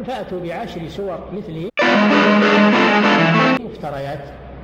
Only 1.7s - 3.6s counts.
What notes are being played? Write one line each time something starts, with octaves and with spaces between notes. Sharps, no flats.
B3 F4 B4 D5
G#3
D4 G#4 B4
G#3
D4 G#4 B4
G#3
B3 D4 F4 A4
G#3
B3 D4 F4 A4
E3
A3
C4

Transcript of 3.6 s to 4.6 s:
مفتريات.